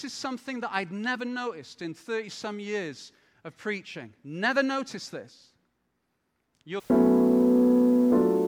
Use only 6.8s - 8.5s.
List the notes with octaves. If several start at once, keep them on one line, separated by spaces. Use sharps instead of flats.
F#3 A3 B3 C#4 E4
F#3 A3 D4 F4 A4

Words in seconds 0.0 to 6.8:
is something that I'd never noticed in 30 some years of preaching. Never noticed this. You're